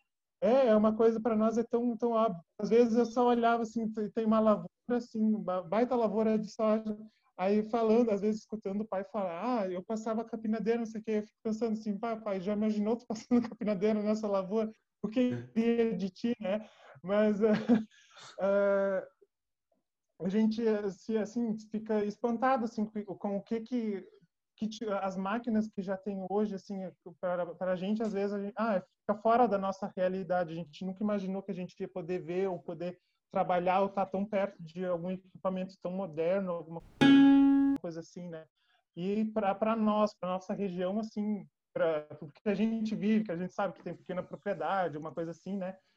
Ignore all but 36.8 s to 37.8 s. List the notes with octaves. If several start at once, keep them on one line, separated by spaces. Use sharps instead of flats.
C#4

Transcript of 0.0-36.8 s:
É, é uma coisa para nós é tão, tão óbvio. Às vezes eu só olhava assim, tem- tem uma lavoura assim, uma baita lavoura de soja. Aí falando, às vezes escutando o pai falar, ah, eu passava capinadeira, não sei o quê, eu fico pensando assim, pai, pai, já imaginou tu passando capinadeira nessa lavoura? O que queria de ti, né? Mas uh, uh, a gente se assim fica espantado assim com o que que, que as máquinas que já tem hoje assim para para a gente às vezes a gente, ah fica fora da nossa realidade a gente nunca imaginou que a gente ia poder ver ou poder trabalhar ou estar tá tão perto de algum equipamento tão moderno alguma